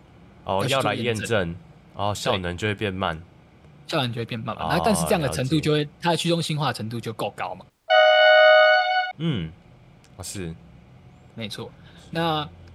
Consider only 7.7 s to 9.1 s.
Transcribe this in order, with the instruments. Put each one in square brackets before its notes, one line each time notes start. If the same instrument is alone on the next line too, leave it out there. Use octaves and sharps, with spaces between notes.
[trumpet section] D#5 [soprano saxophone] F#5